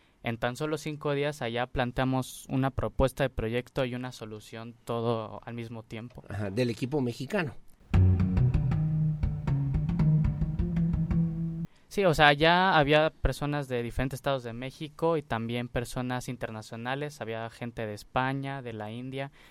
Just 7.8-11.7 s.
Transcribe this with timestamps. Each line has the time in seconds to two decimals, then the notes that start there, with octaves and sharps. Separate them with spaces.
7.94 F#2
8.20 F#2
8.37 B2
8.54 D3
8.71 D#3
9.23 D3
9.47 C#3
9.74 D3
9.89 E3
9.99 D#3
10.24 D3
10.41 D#3
10.59 F3
10.76 E3
10.93 D#3
11.11 E3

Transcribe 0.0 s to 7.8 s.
en tan solo cinco días allá planteamos una propuesta de proyecto y una solución todo al mismo tiempo. Ajá, del equipo mexicano.